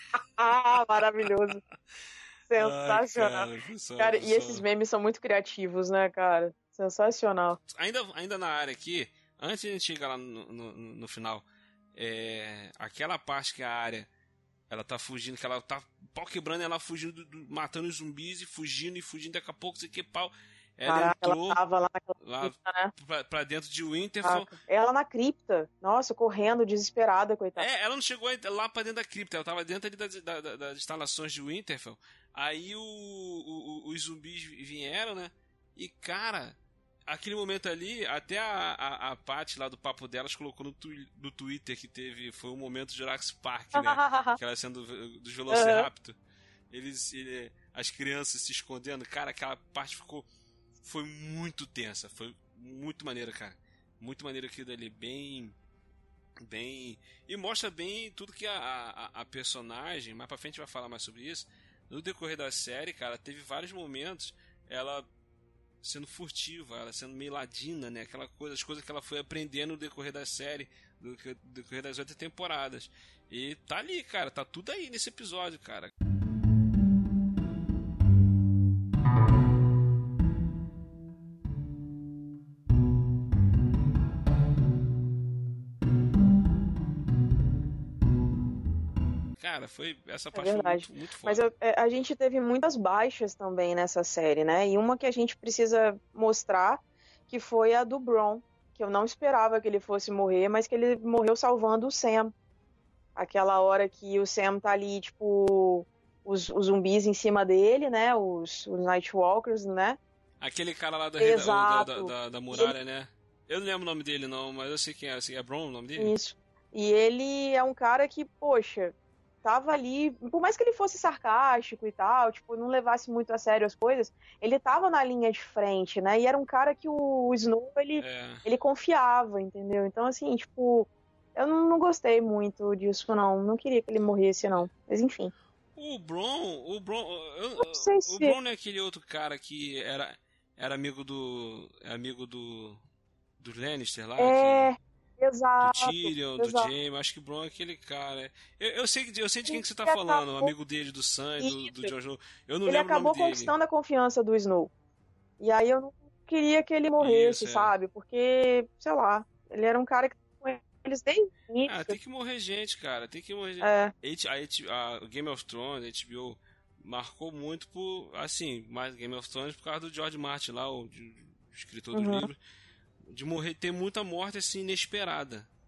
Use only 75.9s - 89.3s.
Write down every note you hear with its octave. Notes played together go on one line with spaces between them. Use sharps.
G2
A2
A2
G3
G3
E3
E3
G2
D3
B2
A2
B2
E3
D3
B2
G2
B2
D3
E3
D3
B2
B2
G3
E3
D3
B2
B2
D3
B2
G2
E2
E2